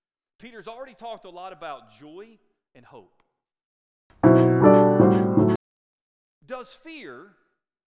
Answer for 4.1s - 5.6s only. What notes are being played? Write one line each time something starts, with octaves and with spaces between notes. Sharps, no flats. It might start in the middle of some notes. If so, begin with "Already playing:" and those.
B2 F#3 C4 E4
B2 G3 D4 A4 D5
A2 G3 C4 F#4 C5
A2 F#3 A3